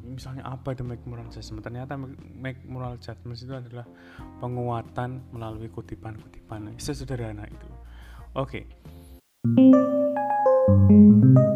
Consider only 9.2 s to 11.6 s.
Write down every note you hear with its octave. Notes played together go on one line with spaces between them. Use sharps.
A#2
C4
D5
G#5
G#5
C5
G2
G#3
A2
C3
D#5